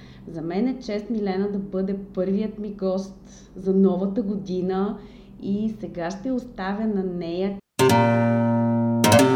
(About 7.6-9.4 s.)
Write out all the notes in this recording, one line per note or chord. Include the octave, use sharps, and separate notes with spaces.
C3
A#2
G#2
A#2
C3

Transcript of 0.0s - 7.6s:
За мен е чест Милена да бъде първият ми гост за новата година и сега ще оставя на нея